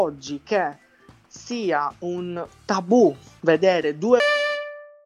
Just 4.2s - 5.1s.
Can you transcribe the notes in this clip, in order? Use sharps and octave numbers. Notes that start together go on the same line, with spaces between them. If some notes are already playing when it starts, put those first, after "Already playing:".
Already playing: D5